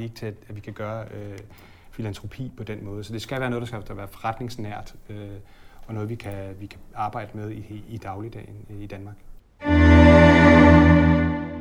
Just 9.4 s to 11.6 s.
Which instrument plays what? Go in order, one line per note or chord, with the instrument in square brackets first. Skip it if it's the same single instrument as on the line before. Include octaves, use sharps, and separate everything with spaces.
[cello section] E2 D4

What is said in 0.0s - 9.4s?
ikke til, at vi kan gøre øh, filantropi på den måde. Så det skal være noget, der skal være forretningsnært, øh, og noget, vi kan, vi kan arbejde med i, i dagligdagen øh, i Danmark.